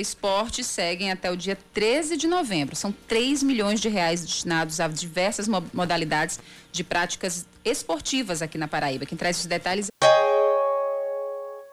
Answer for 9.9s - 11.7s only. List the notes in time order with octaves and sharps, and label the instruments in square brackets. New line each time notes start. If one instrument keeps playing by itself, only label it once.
[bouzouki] G#4 D#5 G5 [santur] C#5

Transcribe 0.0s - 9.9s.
Esporte seguem até o dia 13 de novembro. São 3 milhões de reais destinados a diversas modalidades de práticas esportivas aqui na Paraíba. Quem traz os detalhes